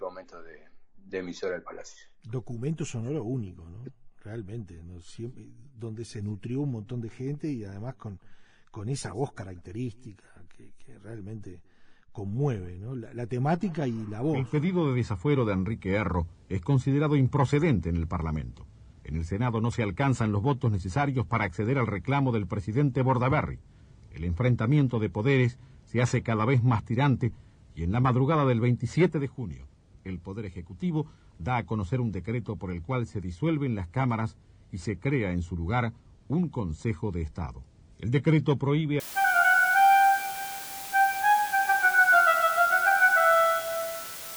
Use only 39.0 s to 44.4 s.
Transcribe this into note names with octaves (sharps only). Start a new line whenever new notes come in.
G5
F#5
F5
F#5
G5
G5
G#5
G5
G5
F#5
F#5
F5
E5
E5
F5
F#5
G5
F#5
E5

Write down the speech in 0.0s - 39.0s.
momento de, de emisora del Palacio. Documento sonoro único, ¿no? Realmente, donde se nutrió un montón de gente y además con, con esa voz característica que, realmente conmueve, ¿no? La, temática y la voz. El pedido de desafuero de Enrique Erro es considerado improcedente en el Parlamento. En el Senado no se alcanzan los votos necesarios para acceder al reclamo del presidente Bordaberry. El enfrentamiento de poderes se hace cada vez más tirante y en la madrugada del 27 de junio, el Poder Ejecutivo da a conocer un decreto por el cual se disuelven las cámaras y se crea en su lugar un Consejo de Estado. El decreto prohíbe